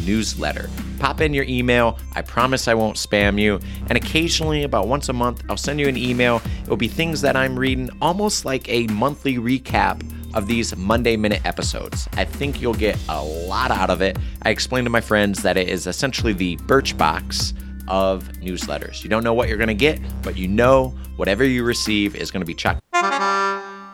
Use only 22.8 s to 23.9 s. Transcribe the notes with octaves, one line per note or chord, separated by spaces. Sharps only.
F4
G3
C#4
G3